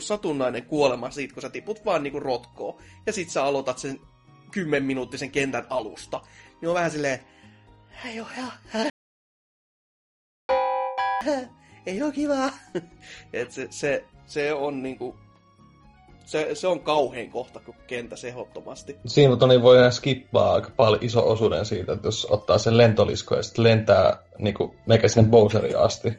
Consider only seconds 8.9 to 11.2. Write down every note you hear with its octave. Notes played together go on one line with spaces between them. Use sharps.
C5 G5 G#5 B5
G5 B5 G#6